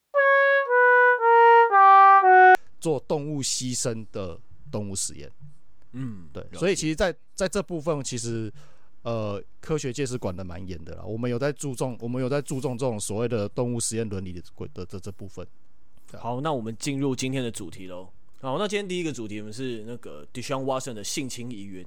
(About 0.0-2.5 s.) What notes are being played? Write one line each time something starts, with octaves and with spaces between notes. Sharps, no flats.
C#5
B4
A#4
G4
F#4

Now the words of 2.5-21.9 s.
做动物牺牲的动物实验。嗯，对，所以其实在，在在这部分，其实呃，科学界是管的蛮严的啦。我们有在注重，我们有在注重这种所谓的动物实验伦理的规的这这部分。好，那我们进入今天的主题喽。好，那今天第一个主题我们是那个 Deshaun Watson 的性侵疑云。